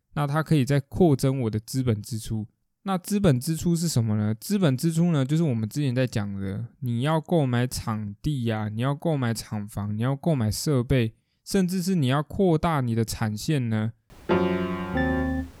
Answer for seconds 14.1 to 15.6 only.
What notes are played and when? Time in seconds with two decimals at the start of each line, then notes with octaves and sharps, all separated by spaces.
14.29 F#2 F3
14.93 D#2 C4 A6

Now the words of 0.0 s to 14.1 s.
那它可以再扩增我的资本支出。那资本支出是什么呢？资本支出呢，就是我们之前在讲的，你要购买场地呀，你要购买厂房，你要购买设备，甚至是你要扩大你的产线呢，